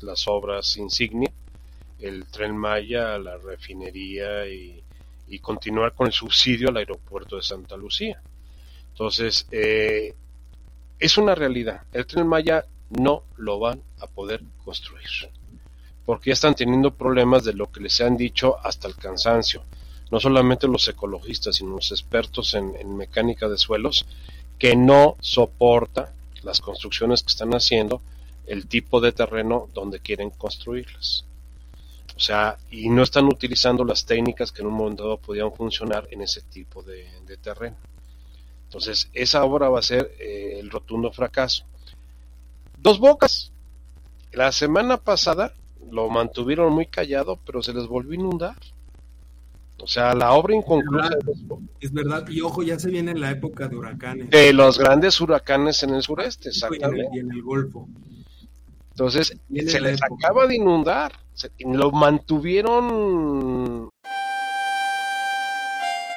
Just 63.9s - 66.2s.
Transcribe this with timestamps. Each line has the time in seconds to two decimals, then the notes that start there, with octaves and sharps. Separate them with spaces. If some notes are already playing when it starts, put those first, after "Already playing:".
64.08 G5
65.81 F5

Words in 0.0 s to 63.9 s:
las obras insignia, el tren Maya, la refinería y, continuar con el subsidio al aeropuerto de Santa Lucía. Entonces, eh, es una realidad. El tren Maya no lo van a poder construir, porque ya están teniendo problemas de lo que les han dicho hasta el cansancio. No solamente los ecologistas, sino los expertos en, en mecánica de suelos, que no soporta las construcciones que están haciendo el tipo de terreno donde quieren construirlas. O sea, y no están utilizando las técnicas que en un momento dado podían funcionar en ese tipo de, terreno. Entonces, esa obra va a ser eh, el rotundo fracaso. Dos bocas. La semana pasada lo mantuvieron muy callado, pero se les volvió a inundar. O sea, la obra inconclusa. Es verdad, y ojo, ya se viene la época de huracanes. De los grandes huracanes en el sureste, exactamente. Y en el, Golfo. Entonces, se les acaba de inundar. lo mantuvieron